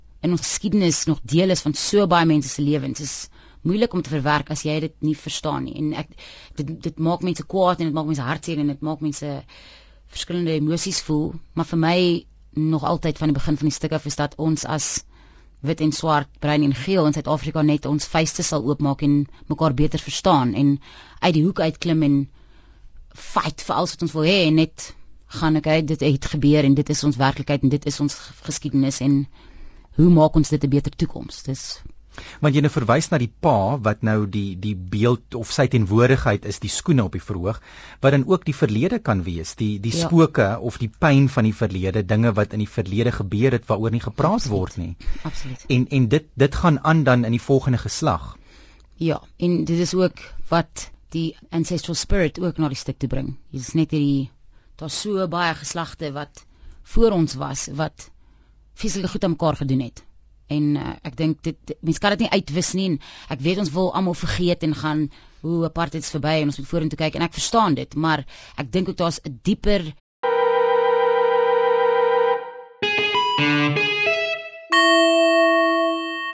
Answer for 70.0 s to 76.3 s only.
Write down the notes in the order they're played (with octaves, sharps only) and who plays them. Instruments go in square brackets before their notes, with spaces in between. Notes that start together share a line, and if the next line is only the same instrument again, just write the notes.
[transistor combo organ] A#4 B4 G5
[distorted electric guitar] G#4
G#4
B5
D3
G#4
E5
[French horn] E4 [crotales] C#6 A#6 G7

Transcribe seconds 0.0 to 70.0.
in ons geskiedenis nog deel is van so baie mense se lewens is moeilik om te verwerk as jy dit nie verstaan nie. En ek dit dit maak mense kwaad en dit maak mense hartseer en dit maak mense verskillende emosies voel, maar vir my nog altyd van die begin van die stuk af is dat ons as wit en swart, bruin en geel in Suid-Afrika net ons vuiste sal oopmaak en mekaar beter verstaan en uit die hoek uitklim en fight vir alles wat ons wil hê en net gaan ek uit dit het gebeur en dit is ons werklikheid en dit is ons geskiedenis en hoe maak ons dit 'n beter toekoms? Dis Want jy nou verwys na die pa wat nou die die beeld of sy tenwoordigheid is die skoene op die verhoog wat dan ook die verlede kan wees, die die ja. spooke of die pyn van die verlede, dinge wat in die verlede gebeur het waaroor nie gepraat Absoluut. word nie. Absoluut. En en dit dit gaan aan dan in die volgende geslag. Ja, en dit is ook wat die ancestral spirit ook na die stuk toe bring. Dit is net hierdie daar's so baie geslagte wat voor ons was wat fisiese goed aan mekaar gedoen het En uh, ek dink dit mense kan dit nie uitwis nie. Ek weet ons wil almal vergeet en gaan hoe apartheid is verby en ons moet vorentoe kyk en ek verstaan dit, maar ek dink ook daar's 'n dieper